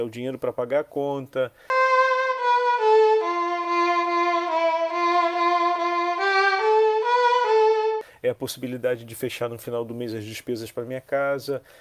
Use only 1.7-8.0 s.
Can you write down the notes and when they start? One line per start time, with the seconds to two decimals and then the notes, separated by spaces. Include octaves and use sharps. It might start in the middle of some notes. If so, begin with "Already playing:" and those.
Already playing: C5
2.39 B4
2.81 A4
3.23 F4
3.67 F4
4.08 F4
4.51 E4
4.92 F4
5.36 F4
5.78 F4
6.20 G4
6.62 A4
7.05 B4
7.46 A4